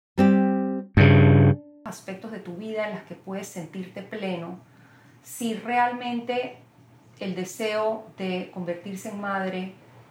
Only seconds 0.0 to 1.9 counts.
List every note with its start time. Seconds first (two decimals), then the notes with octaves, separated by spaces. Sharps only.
0.18 G3 C4 G4
0.97 G2 C#3 D4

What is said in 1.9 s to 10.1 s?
aspectos de tu vida en las que puedes sentirte pleno, si realmente el deseo de convertirse en madre